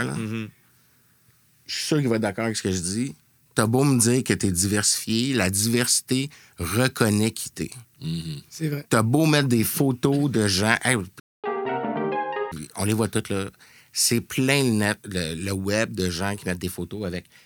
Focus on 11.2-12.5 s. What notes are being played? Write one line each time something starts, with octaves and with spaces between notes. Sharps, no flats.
A#3 G4 G#4
C3 A#4 E5 F#5
A3 A#3 D4
D#3 G4
C5 G#5
G#4 A#5